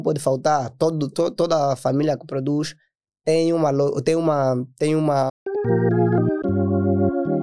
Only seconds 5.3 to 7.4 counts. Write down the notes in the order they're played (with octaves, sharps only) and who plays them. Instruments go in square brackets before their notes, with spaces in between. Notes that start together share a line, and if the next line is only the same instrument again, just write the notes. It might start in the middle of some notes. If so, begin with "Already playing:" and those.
[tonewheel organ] G4
G#4
A#2 F3 G4 A#4
F4 G#4
F4
D#4 G4
G2 G3 C#4 F4
D#3 G3